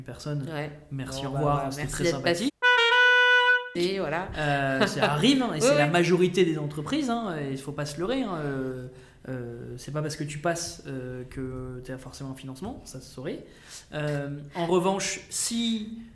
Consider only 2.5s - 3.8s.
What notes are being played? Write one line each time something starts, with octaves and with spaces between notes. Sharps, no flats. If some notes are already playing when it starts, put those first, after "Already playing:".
B4
A#4
B4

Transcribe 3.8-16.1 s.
passé, voilà. Euh, ça arrive, hein, et c'est la majorité des entreprises, hein, il faut pas se leurrer. Hein, euh, euh, c'est pas parce que tu passes euh, que tu as forcément un financement, ça se saurait. Euh, en revanche, si